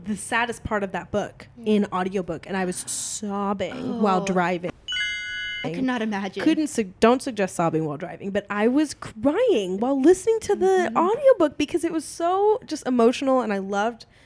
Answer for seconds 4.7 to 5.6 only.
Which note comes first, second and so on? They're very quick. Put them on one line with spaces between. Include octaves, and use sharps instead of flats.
F#7 F#6 C7 G#6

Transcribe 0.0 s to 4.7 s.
the saddest part of that book in audiobook, and I was sobbing while Oh, driving.